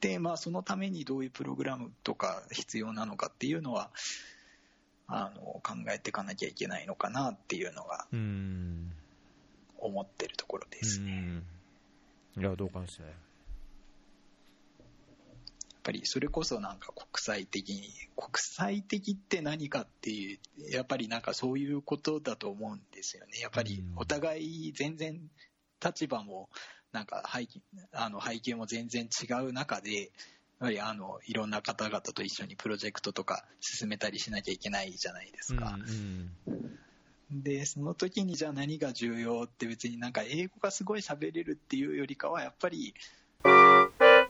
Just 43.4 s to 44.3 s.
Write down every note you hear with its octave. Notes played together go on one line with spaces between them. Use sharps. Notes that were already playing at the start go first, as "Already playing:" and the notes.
C#3 F#3 F#4 A#4 B5 D6
C4 A#4 B4 D5